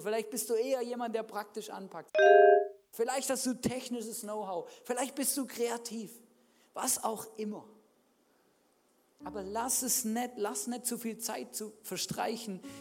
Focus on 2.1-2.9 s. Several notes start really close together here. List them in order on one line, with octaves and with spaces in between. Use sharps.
D#5 G4 F5 G#4